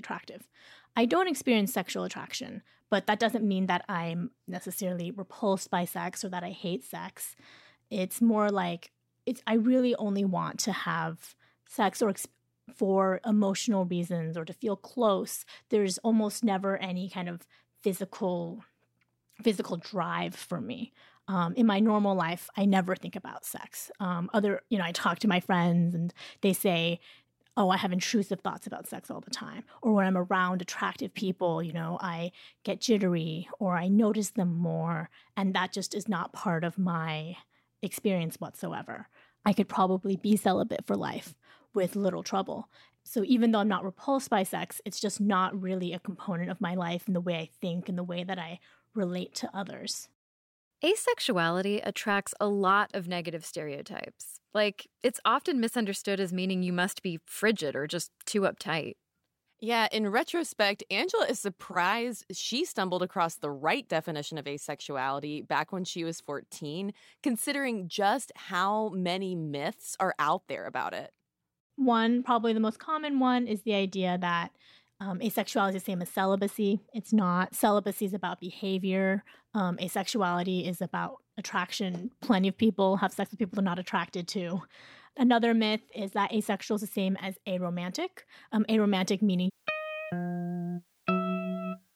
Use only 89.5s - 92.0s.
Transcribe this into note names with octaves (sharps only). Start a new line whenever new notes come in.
D#5
F3
F#3 E5